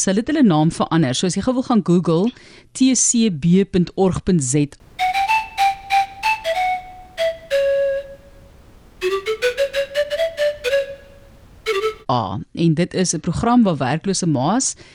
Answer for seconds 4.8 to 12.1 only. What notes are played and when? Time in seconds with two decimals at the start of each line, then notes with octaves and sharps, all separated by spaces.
4.99 F#5
5.14 G5
5.28 A5
5.58 G5
5.91 G5
6.23 A5
6.45 E5
6.55 F#5
7.18 E5
7.51 C#5
9.02 F#4
9.10 G4
9.26 A4
9.42 B4
9.58 C#5
9.74 C#5
9.95 D5
10.11 D5
10.17 E5
10.38 D5
10.65 B4
10.71 C#5
11.67 A4
11.73 G4
11.81 A4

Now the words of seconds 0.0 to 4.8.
Hulle het hulle naam verander. So as jy gou wil gaan Google tcb.org.za